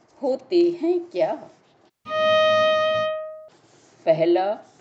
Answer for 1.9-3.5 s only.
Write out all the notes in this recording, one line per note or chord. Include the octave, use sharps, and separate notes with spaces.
D#5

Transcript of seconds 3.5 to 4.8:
पहला,